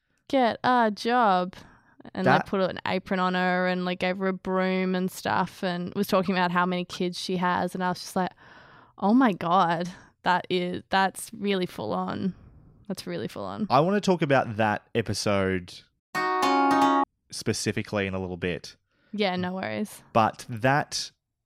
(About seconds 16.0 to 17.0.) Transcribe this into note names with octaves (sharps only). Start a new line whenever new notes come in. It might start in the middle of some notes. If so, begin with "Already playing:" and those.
D#4 F#4
C#4 F4
D#4
C#4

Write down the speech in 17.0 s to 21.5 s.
specifically in a little bit, Yeah, no worries. but that